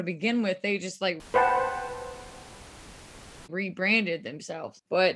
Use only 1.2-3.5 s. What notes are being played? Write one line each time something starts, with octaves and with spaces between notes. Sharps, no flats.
B4 C5 F#5 G5 A5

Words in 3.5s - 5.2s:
rebranded themselves. But